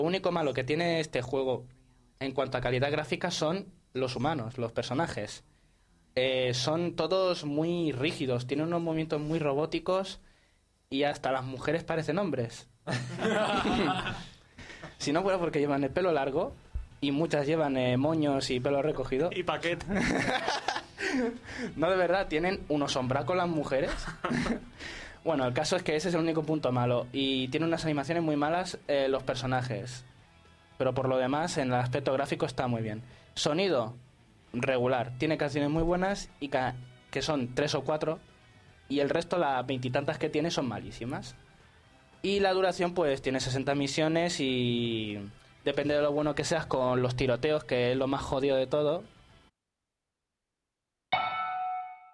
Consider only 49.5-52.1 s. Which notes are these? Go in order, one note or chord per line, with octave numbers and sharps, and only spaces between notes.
F#5 A5 D#6 E6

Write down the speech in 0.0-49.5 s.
único malo que tiene este juego en cuanto a calidad gráfica son los humanos, los personajes. Eh, son todos muy rígidos, tienen unos movimientos muy robóticos y hasta las mujeres parecen hombres. si no fuera porque llevan el pelo largo y muchas llevan eh, moños y pelo recogido. Y paquete. No, de verdad, tienen unos sombracos las mujeres. bueno, el caso es que ese es el único punto malo. Y tiene unas animaciones muy malas eh, los personajes. Pero por lo demás, en el aspecto gráfico está muy bien. Sonido, regular. Tiene canciones muy buenas y ca- que son tres o cuatro. Y el resto, las veintitantas que tiene, son malísimas. Y la duración, pues tiene 60 misiones y depende de lo bueno que seas con los tiroteos, que es lo más jodido de todo,